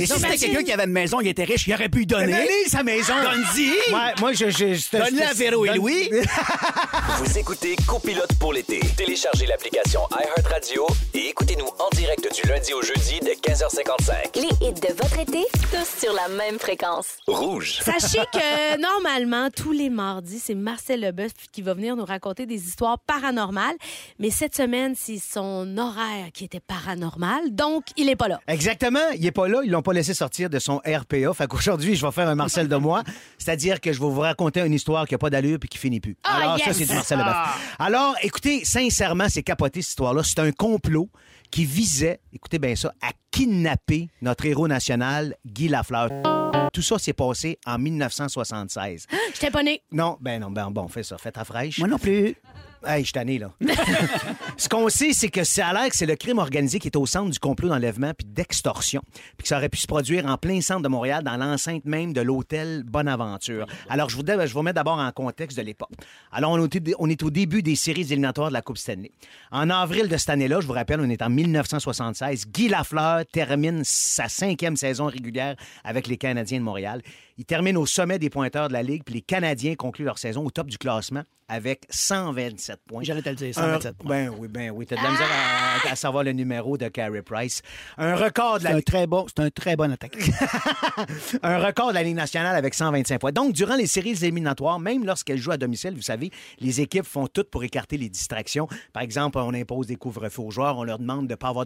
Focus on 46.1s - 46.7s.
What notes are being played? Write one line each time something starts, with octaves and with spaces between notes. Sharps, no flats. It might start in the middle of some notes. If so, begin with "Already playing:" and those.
Already playing: C#3
F#3 D#4
C#3 D4